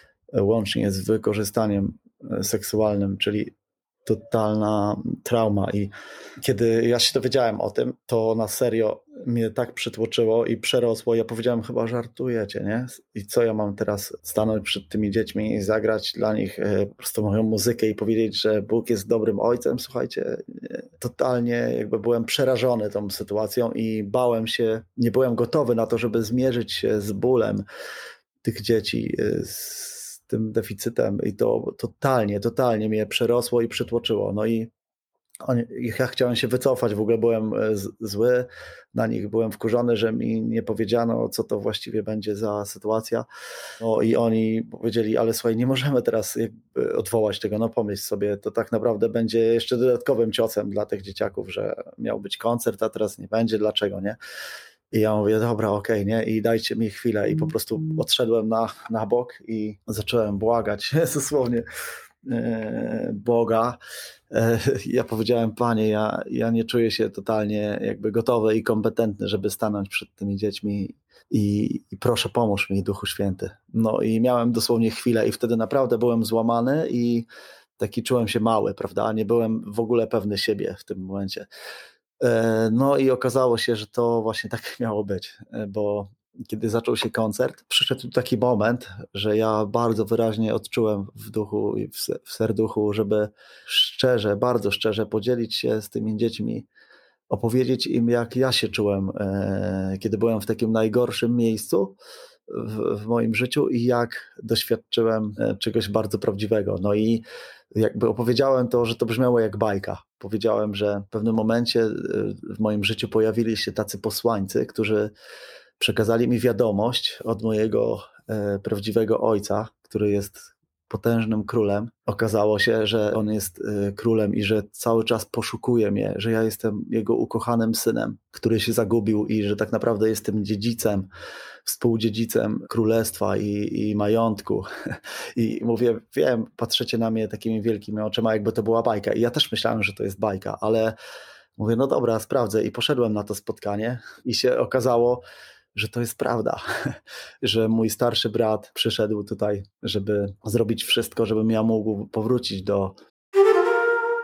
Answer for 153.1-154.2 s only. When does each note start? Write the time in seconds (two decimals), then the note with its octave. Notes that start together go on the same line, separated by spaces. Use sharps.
153.34 G4
153.44 A4
153.54 F4
153.63 A#4